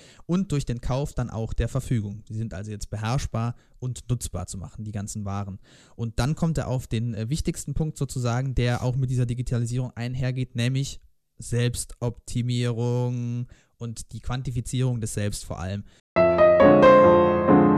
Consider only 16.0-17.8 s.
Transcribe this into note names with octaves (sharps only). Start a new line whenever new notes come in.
F2 E5
D#5
D3 F3 G#3 C4 C#5
C5
F2
D3 F3 G#3 C4